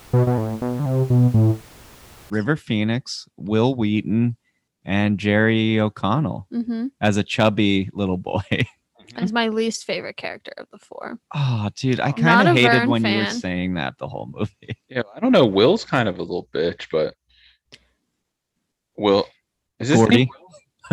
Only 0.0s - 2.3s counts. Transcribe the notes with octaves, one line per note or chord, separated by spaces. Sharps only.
B2
B2
A2
B2
D3
C3
B2
A2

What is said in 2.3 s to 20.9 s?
River Phoenix, Wil Wheaton, and Jerry O'Connell Mm-hmm. as a chubby little boy. Mm-hmm. That's my least favorite character of the four. oh, dude, I kind of hated Vern when you were saying that the whole movie. Yeah, I don't know. Will's kind of a little bitch, but Will is this Gordy?